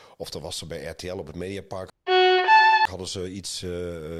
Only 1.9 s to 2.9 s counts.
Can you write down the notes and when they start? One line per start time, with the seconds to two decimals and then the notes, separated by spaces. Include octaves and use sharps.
2.08 F#4
2.47 A5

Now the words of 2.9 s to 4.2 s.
hadden ze iets